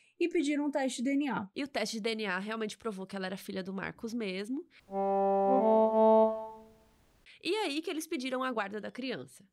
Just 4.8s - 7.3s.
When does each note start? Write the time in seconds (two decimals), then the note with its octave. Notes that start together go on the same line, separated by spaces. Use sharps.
4.90 G3
5.48 C4
5.56 A3
5.89 A3